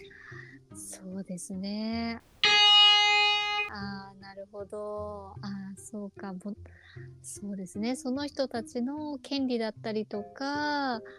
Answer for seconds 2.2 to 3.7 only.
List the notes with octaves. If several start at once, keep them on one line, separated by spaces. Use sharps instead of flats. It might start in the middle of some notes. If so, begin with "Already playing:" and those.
G#4